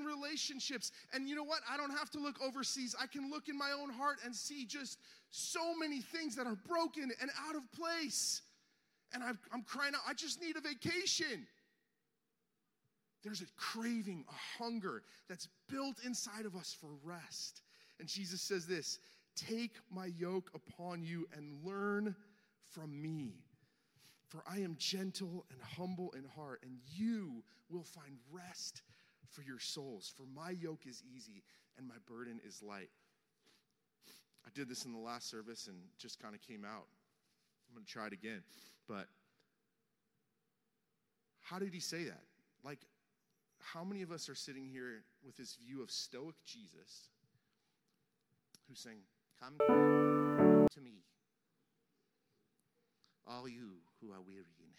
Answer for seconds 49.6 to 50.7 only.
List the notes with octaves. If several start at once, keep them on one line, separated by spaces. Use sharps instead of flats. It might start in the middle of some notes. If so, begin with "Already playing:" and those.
Already playing: A4 D5
D3 B3
D3 F#3 A3